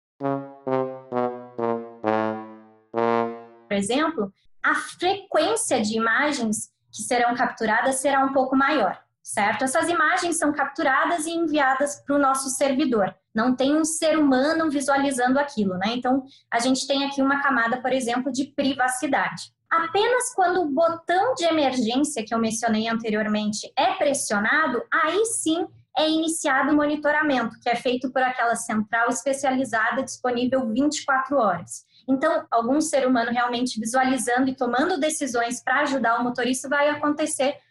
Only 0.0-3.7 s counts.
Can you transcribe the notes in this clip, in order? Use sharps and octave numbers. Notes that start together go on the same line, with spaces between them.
C#3
C3
B2
A#2
A2
A#2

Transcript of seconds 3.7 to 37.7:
exemplo, a frequência de imagens que serão capturadas será um pouco maior, certo? Essas imagens são capturadas e enviadas para o nosso servidor. Não tem um ser humano visualizando aquilo, né? Então, a gente tem aqui uma camada, por exemplo, de privacidade. Apenas quando o botão de emergência que eu mencionei anteriormente é pressionado, aí sim é iniciado o monitoramento, que é feito por aquela central especializada disponível 24 horas. Então, algum ser humano realmente visualizando e tomando decisões para ajudar o motorista vai acontecer